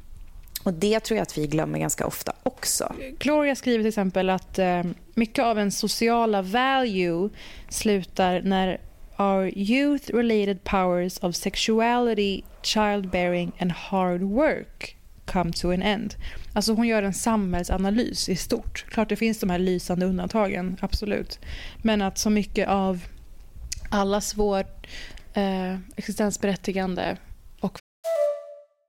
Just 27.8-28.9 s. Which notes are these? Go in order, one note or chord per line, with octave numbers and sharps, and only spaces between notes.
E5
D5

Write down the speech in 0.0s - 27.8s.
Och det tror jag att vi glömmer ganska ofta också. Gloria skriver till exempel att eh, mycket av en sociala value slutar när our youth-related powers of sexuality, childbearing and hard work come to an end. Alltså hon gör en samhällsanalys i stort. Klart det finns de här lysande undantagen, absolut. Men att så mycket av allas vårt eh, existensberättigande och